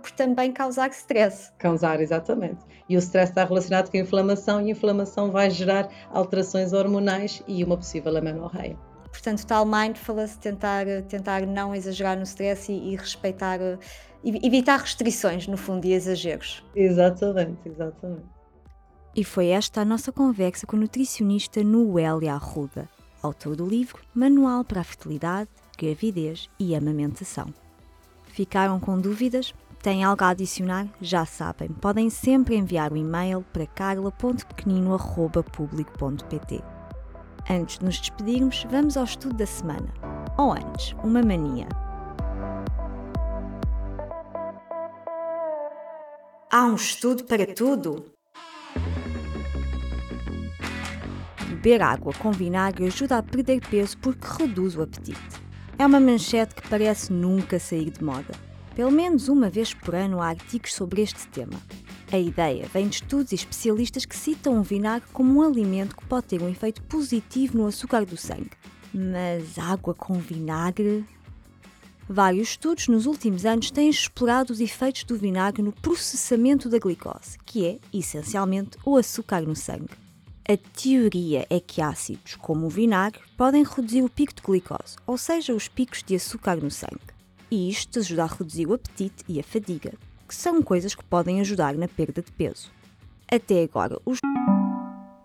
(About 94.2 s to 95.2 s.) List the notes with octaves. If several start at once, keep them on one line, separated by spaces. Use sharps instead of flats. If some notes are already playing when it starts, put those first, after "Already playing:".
C#4
B3
G3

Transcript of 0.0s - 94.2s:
por também causar stress. Causar, exatamente. E o stress está relacionado com a inflamação e a inflamação vai gerar alterações hormonais e uma possível amenorreia. Portanto, tal mindfulness, tentar, tentar não exagerar no stress e, e respeitar, evitar restrições, no fundo, e exageros. Exatamente, exatamente. E foi esta a nossa conversa com o nutricionista Noélia Arruda, autor do livro Manual para a Fertilidade, Gravidez e Amamentação. Ficaram com dúvidas? Têm algo a adicionar? Já sabem, podem sempre enviar o um e-mail para carla.pequenino.público.pt. Antes de nos despedirmos, vamos ao estudo da semana. Ou antes, uma mania. Há um estudo para tudo? Beber água com vinagre ajuda a perder peso porque reduz o apetite. É uma manchete que parece nunca sair de moda. Pelo menos uma vez por ano há artigos sobre este tema. A ideia vem de estudos e especialistas que citam o vinagre como um alimento que pode ter um efeito positivo no açúcar do sangue. Mas água com vinagre? Vários estudos nos últimos anos têm explorado os efeitos do vinagre no processamento da glicose, que é, essencialmente, o açúcar no sangue. A teoria é que ácidos, como o vinagre, podem reduzir o pico de glicose, ou seja, os picos de açúcar no sangue. E isto ajuda a reduzir o apetite e a fadiga, que são coisas que podem ajudar na perda de peso. Até agora, os